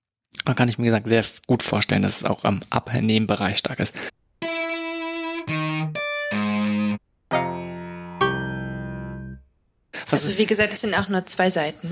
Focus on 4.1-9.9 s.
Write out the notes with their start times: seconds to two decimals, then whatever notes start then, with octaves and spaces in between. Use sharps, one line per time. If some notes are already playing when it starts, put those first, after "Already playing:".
4.42 E4
5.49 D#3
5.96 D5
6.31 G#2
7.31 F2 C3 D#5 F5 A#5 C#7
8.21 C2 G4 C#6 G6